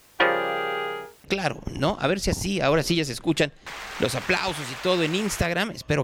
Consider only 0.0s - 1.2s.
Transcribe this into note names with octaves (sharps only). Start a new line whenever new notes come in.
C#3 F3 G3 G4 G#4 A#4